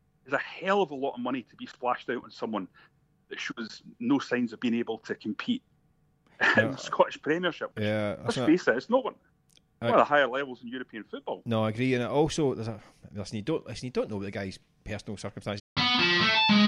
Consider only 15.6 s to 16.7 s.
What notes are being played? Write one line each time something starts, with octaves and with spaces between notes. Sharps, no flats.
B3
F3
A3
A5
G#3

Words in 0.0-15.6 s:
is a hell of a lot of money to be splashed out on someone that shows no signs of being able to compete in Yeah. the Scottish Premiership. yeah, Let's face it, it's not one, one of the higher levels in European football. No, I agree. And also, there's a listen. You don't listen. You don't know the guy's personal circumstances.